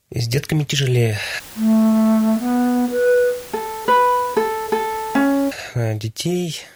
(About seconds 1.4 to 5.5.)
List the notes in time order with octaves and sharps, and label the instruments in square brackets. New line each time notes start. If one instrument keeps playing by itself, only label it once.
[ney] A3
B3
B4
[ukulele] A4
B4
A4
A4
C#4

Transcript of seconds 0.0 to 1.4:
С детками тяжелее.